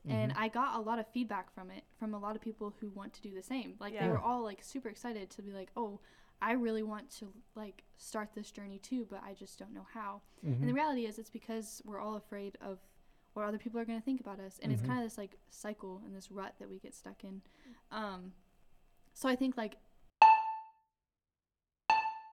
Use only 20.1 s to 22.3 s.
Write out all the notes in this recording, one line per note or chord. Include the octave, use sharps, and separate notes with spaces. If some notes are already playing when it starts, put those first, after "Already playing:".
A5
A5